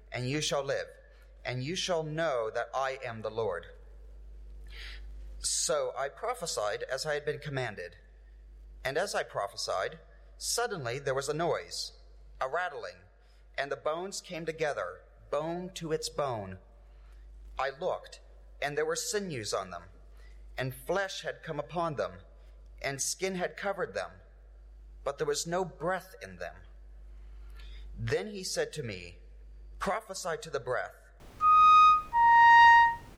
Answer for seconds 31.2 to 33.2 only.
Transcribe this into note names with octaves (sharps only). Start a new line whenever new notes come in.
D#6
A#5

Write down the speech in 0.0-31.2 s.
and you shall live and you shall know that I am the Lord. So I prophesied as I had been commanded. And as I prophesied, suddenly there was a noise, a rattling, and the bones came together, bone to its bone. I looked, and there were sinews on them, and flesh had come upon them and skin had covered them, but there was no breath in them. Then he said to me, Prophesy to the breath,